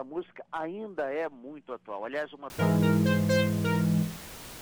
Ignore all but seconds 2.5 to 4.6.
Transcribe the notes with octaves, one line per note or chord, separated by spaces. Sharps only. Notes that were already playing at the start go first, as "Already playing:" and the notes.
G#2 E3 G#3 A#4
A#4
C5
C5
A#4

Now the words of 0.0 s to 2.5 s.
música ainda é muito atual. Aliás, uma